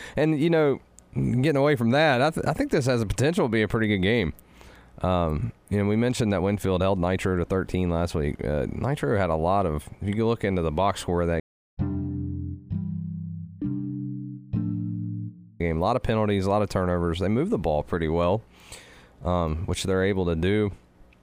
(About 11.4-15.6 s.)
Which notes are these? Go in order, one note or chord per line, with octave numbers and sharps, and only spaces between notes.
F2 C3 G3 D4
G2 E3 G3
C3 G3 D4
A2 F3 A3 D4